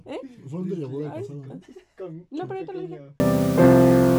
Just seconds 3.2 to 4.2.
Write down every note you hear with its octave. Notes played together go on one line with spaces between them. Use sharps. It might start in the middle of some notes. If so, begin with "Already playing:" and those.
Already playing: E2 C3 G3 D5
C2 C3 F3 C5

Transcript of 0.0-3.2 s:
¿Eh? Fue un déjà vu del pasado, ¿no? Con, No, con pero yo te lo dije.